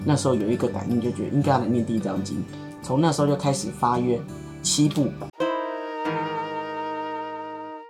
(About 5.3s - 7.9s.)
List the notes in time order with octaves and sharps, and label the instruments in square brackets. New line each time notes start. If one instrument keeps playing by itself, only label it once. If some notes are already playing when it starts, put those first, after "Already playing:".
[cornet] D#4 [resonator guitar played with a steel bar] E4 C5 [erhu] A#4
[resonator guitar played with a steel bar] G#2 D#3 E3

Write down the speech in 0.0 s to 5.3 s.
那时候有一个感应，就觉得应该要来念地藏经。从那时候就开始发愿，七部、